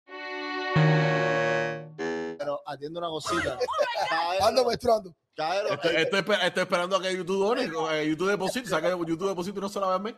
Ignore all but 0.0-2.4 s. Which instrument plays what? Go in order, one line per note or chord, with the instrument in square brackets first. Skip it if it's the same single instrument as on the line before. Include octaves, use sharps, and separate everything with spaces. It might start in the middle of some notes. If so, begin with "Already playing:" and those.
[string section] D4 F#4
[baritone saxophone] A#2 [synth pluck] D#3 [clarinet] C#5
[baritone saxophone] E2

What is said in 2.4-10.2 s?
Pero atiende una cosita. Ando Caero, Caero, Estoy, estoy esper- estoy esperando a que YouTube done, eh, YouTube deposite, saque YouTube deposite una sola vez al mes.